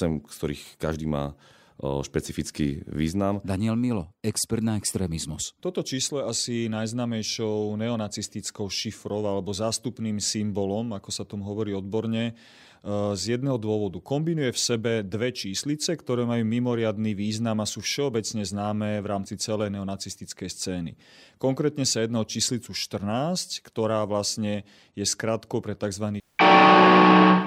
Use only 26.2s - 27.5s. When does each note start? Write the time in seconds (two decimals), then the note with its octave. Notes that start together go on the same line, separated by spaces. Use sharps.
26.41 F#3 D#4 F#4 A4 D5 G5